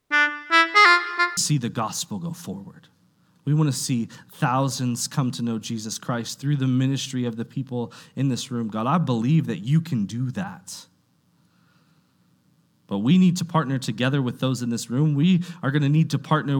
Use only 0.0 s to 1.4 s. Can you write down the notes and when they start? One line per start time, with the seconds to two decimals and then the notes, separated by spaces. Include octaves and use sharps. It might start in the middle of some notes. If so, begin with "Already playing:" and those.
0.12 D4
0.52 E4
0.75 G#4
0.85 F4
1.19 F4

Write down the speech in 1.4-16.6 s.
see the gospel go forward. We want to see thousands come to know Jesus Christ through the ministry of the people in this room. God, I believe that you can do that. But we need to partner together with those in this room. We are going to need to partner